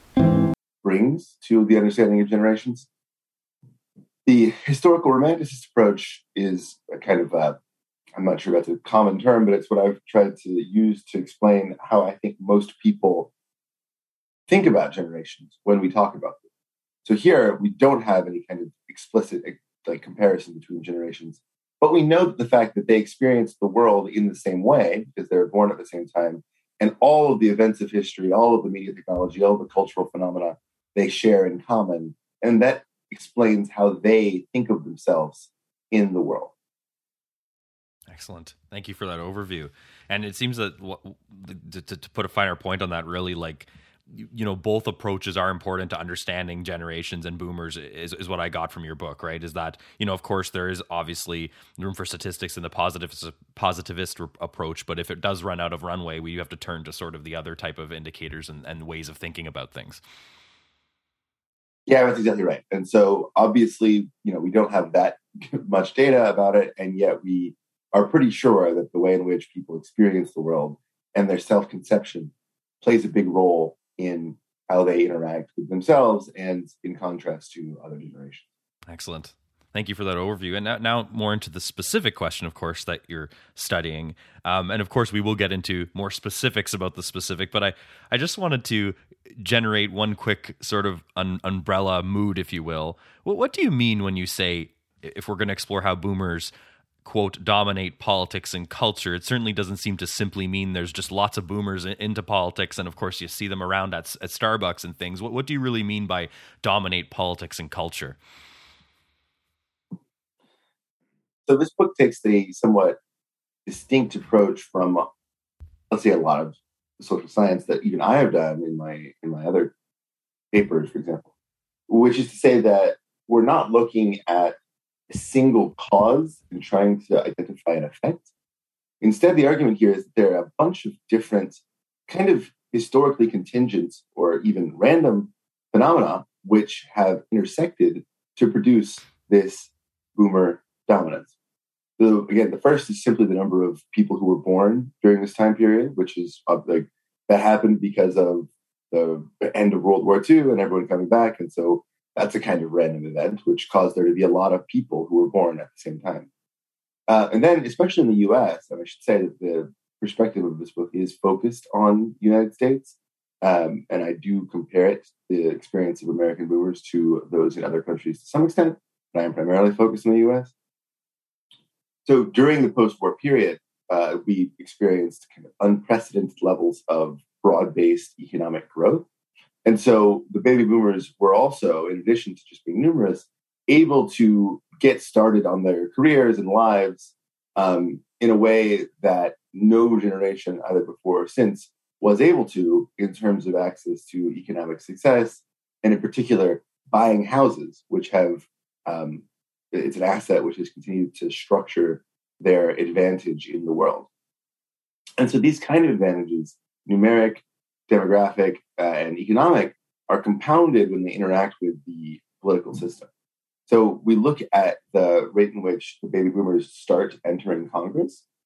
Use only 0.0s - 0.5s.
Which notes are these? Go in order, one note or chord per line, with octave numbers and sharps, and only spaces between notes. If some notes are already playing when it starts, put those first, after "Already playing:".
G#2 E3 C4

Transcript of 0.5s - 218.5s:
brings to the understanding of generations. The historical romanticist approach is a kind of a, I'm not sure that's a common term, but it's what I've tried to use to explain how I think most people think about generations when we talk about them. So here we don't have any kind of explicit like comparison between generations, but we know the fact that they experience the world in the same way because they're born at the same time, and all of the events of history, all of the media technology, all the cultural phenomena they share in common, and that explains how they think of themselves in the world. Excellent. Thank you for that overview. And it seems that to, to, put a finer point on that, really, like you know, both approaches are important to understanding generations and boomers. Is is what I got from your book, right? Is that you know, of course, there is obviously room for statistics in the positivist positivist approach, but if it does run out of runway, we have to turn to sort of the other type of indicators and, and ways of thinking about things. Yeah, that's exactly right. And so obviously, you know, we don't have that much data about it, and yet we are pretty sure that the way in which people experience the world and their self-conception plays a big role in how they interact with themselves and in contrast to other generations. Excellent. Thank you for that overview. And now, now more into the specific question, of course, that you're studying. Um, and of course, we will get into more specifics about the specific, but I, I just wanted to generate one quick sort of un- umbrella mood, if you will. What, what do you mean when you say, if we're going to explore how boomers quote dominate politics and culture. It certainly doesn't seem to simply mean there's just lots of boomers into politics and of course you see them around at, at starbucks and things. What, what do you really mean by dominate politics and culture? So this book takes a somewhat distinct approach from uh, let's say a lot of social science that even i have done in my in my other papers for example which is to say that we're not looking at a single cause and trying to identify an effect. Instead, the argument here is that there are a bunch of different kind of historically contingent or even random phenomena which have intersected to produce this boomer dominance. So again, the first is simply the number of people who were born during this time period, which is uh, like that happened because of the end of World War II and everyone coming back, and so that's a kind of random event, which caused there to be a lot of people who were born at the same time. Uh, and then, especially in the US, and I should say that the perspective of this book is focused on United States. Um, and I do compare it, the experience of American boomers, to those in other countries to some extent, but I am primarily focused in the US. So during the post war period, uh, we experienced kind of unprecedented levels of broad based economic growth. And so the baby boomers were also, in addition to just being numerous, able to get started on their careers and lives um, in a way that no generation, either before or since, was able to in terms of access to economic success, and in particular, buying houses, which have um, it's an asset which has continued to structure their advantage in the world. And so these kind of advantages, numeric, demographic, uh, and economic are compounded when they interact with the political system. So we look at the rate in which the baby boomers start entering Congress,